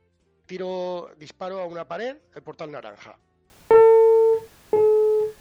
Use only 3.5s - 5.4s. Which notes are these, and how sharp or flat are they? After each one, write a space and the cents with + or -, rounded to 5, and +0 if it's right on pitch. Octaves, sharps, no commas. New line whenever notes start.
A4 +35
A4 -45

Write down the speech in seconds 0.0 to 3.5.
Tiro, disparo a una pared, el portal naranja.